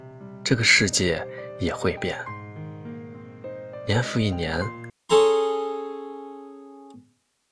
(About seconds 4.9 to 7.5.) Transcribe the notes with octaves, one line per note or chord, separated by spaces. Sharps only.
C#4 G#4 A4 A#5 C6